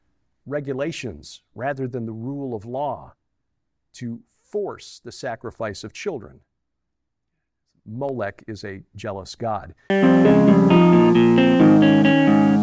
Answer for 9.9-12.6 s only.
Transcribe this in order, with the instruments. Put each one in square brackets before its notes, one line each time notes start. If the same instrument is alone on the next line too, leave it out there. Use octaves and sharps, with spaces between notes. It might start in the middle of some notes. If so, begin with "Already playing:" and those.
Already playing: [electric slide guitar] G3
[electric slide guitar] F2 [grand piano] C4
[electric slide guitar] C#3 [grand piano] G#3
[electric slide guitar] F2 [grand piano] G3
[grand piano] F3 [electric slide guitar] D#4
[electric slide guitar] A#2
A#2
C4
[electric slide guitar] G#2 [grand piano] D#3
[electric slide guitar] C#4
C#4
G#2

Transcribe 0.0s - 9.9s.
regulations rather than the rule of law to force the sacrifice of children. Molech is a jealous God.